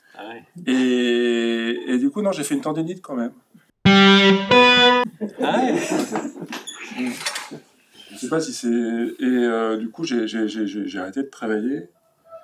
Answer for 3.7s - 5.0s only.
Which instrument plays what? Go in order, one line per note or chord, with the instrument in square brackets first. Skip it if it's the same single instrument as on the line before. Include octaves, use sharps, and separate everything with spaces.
[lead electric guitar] G3
[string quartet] B3 [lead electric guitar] B4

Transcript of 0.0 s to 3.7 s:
Ah ouais. Et, et du coup, non, j'ai fait une tendinite quand même.